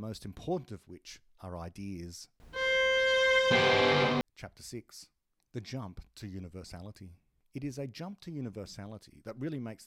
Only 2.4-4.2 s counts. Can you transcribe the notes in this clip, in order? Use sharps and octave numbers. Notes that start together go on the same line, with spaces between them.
C5
B3 G4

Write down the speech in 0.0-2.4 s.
most important of which are ideas.